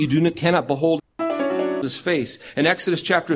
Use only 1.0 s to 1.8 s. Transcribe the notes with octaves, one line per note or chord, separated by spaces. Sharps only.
E4 E5
D4 D5
C#4 C#5
F#3 F#4
D4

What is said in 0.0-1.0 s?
you do not, cannot behold